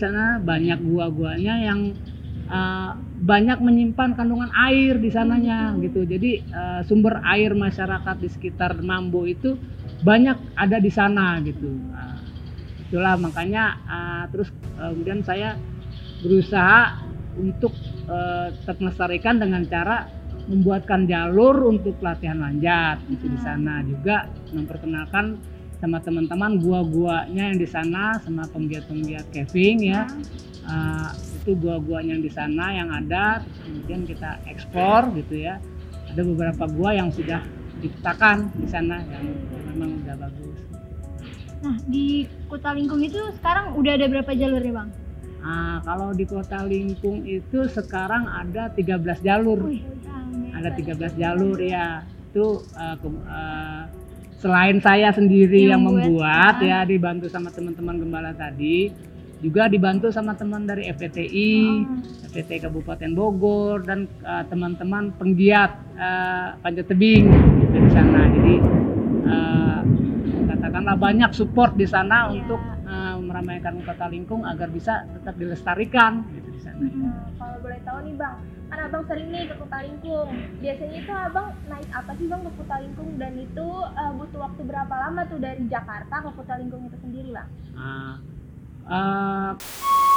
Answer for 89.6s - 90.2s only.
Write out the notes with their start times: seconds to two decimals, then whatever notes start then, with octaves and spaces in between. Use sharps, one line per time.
89.82 C#6